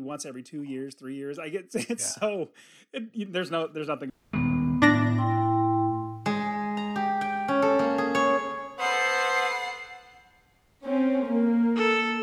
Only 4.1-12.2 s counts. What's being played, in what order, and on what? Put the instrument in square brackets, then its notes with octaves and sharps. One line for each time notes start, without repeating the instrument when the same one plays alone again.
[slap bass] D#1 D#3 G#3 [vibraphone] B3
[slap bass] A2 [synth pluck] D4 A#6
[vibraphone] E4 G5 C6
[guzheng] G#3
A#5
G4
G5
C#4
A4
A#3
G#4
C#5
[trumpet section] B3 A4 C5 [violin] F#5 C7
[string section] C4 C#4
A#3
[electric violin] A4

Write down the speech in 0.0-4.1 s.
once every two years, three years. I get it's yeah. so it, there's no there's nothing